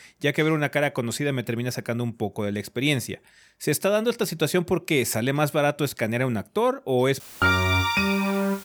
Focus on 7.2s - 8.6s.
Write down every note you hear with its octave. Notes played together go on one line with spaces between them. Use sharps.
F#2 A#5 D6 F6
G3 D#7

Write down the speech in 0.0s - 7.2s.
ya que ver una cara conocida me termina sacando un poco de la experiencia. ¿Se está dando esta situación porque sale más barato escanear a un actor o es